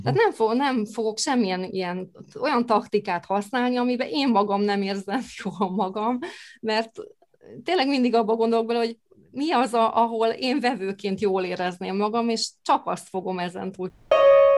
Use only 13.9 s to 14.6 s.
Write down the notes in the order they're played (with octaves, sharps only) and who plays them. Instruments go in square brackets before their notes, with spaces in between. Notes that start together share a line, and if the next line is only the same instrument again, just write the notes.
[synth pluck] C#5 D#5